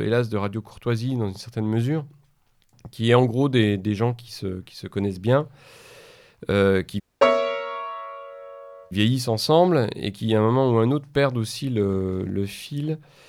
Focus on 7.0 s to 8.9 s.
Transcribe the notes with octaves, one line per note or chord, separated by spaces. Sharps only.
A#4 C#5 E5 C#6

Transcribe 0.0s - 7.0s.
hélas, de Radio Courtoisie dans une certaine mesure, qui est en gros des, gens qui se, connaissent bien, qui